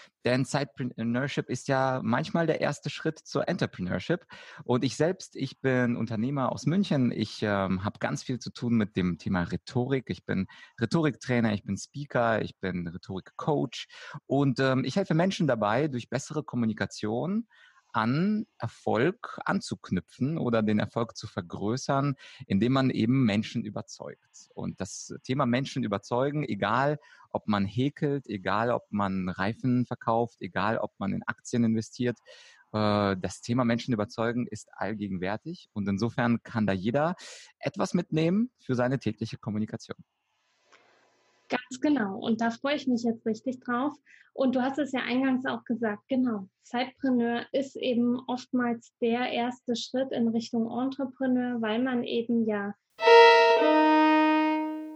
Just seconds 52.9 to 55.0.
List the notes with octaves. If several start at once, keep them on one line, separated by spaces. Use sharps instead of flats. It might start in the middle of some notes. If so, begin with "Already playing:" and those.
A#4 E5
D#4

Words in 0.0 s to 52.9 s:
denn Sidepreneurship ist ja manchmal der erste Schritt zur Entrepreneurship. Und ich selbst, ich bin Unternehmer aus München. Ich ähm, habe ganz viel zu tun mit dem Thema Rhetorik. Ich bin Rhetoriktrainer, ich bin Speaker, ich bin Rhetorikcoach und ähm, ich helfe Menschen dabei, durch bessere Kommunikation an Erfolg anzuknüpfen oder den Erfolg zu vergrößern, indem man eben Menschen überzeugt. Und das Thema Menschen überzeugen, egal ob man häkelt, egal ob man Reifen verkauft, egal ob man in Aktien investiert, äh, das Thema Menschen überzeugen ist allgegenwärtig und insofern kann da jeder etwas mitnehmen für seine tägliche Kommunikation. Ganz genau. Und da freue ich mich jetzt richtig drauf. Und du hast es ja eingangs auch gesagt, genau. Zeitpreneur ist eben oftmals der erste Schritt in Richtung Entrepreneur, weil man eben ja